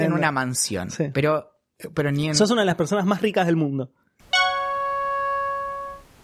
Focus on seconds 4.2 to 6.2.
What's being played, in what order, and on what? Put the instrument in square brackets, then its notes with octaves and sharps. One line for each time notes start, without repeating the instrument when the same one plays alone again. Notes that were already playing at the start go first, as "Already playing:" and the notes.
[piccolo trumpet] C#5 [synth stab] F#5 C#6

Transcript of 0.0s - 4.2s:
en una mansión, Sí. pero, pero ni en... Sos una de las personas más ricas del mundo.